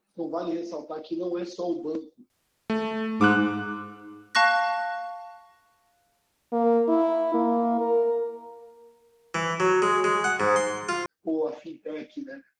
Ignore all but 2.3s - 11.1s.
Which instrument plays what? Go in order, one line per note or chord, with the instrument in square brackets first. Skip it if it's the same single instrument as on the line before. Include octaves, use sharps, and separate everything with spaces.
[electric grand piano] A3
[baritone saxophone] G#2 [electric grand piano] D6 F#6
[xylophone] F5 A5 C#6 F#6 A#6
[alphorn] A#3
E4
A#3
A#4
[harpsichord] E3
F#3
G#3
G#3
F#5
G#2
C6
F4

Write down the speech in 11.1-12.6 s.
ou a fintech né,